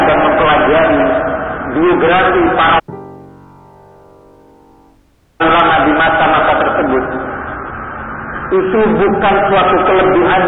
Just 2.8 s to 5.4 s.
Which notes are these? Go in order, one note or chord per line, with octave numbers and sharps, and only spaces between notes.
F#1 G4